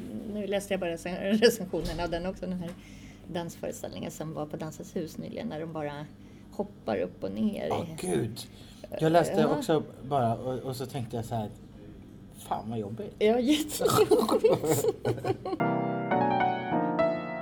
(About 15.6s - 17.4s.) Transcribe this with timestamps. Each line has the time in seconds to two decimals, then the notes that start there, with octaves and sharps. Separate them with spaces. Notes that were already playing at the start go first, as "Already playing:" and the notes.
Already playing: C3 E3 G3 A#3 F5
16.11 B2 F#3 A3 D4 F#5
16.21 G#5
16.30 G5
16.40 F#5
16.70 D3 F3 A#3 D#4
16.99 E5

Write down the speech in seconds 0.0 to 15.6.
nu läste jag bara recen- recensionen av den också, den här dansföreställningen som var på Dansens hus nyligen när de bara hoppar upp och ner. Ja, i- gud. Jag läste Ja. också bara och, och så tänkte jag så här. Fan vad jobbigt. Ja, jättejobbigt.